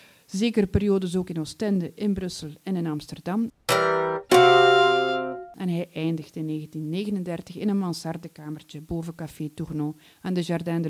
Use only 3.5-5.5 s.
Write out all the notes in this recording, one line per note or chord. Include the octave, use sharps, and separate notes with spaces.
E3 G3 A#4
C3 C4 F#4 F5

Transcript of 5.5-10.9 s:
En hij eindigt in 1939 in een mansardekamertje boven Café Tournon aan de Jardin de